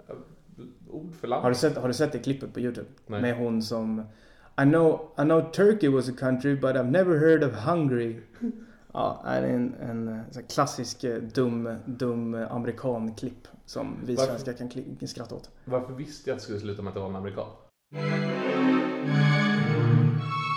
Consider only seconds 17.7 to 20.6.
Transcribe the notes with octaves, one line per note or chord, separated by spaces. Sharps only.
D3 G3 E4 B4 C7
F#3 C4 D#4 A4
D3 G#3 D5 F#5 G#6 C#7
A#2 D3 D#3
C#6 E6